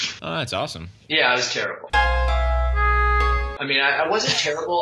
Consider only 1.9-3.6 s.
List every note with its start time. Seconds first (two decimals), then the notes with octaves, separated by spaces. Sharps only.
1.93 B1 C5 F5 G#5
2.28 E5 D6
2.75 G#4
3.20 C#5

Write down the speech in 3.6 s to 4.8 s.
I mean, I, I wasn't terrible.